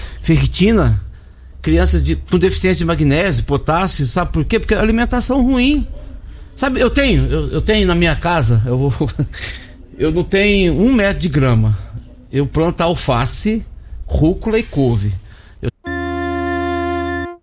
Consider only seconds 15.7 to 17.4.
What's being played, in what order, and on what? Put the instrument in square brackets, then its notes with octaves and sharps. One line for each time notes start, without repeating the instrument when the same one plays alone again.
[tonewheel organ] E2 C#4 A6 [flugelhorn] F4